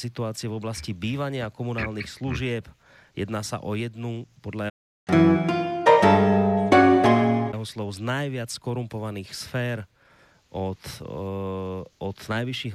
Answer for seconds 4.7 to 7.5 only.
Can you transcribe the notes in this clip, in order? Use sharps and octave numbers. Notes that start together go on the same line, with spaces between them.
F#2 E3
F4
A#4 C5 D5 D#5 A#5 B5
G2 G#3 A4
C#4 F#4 D5 F#5
A#2 G#4 D#5 C6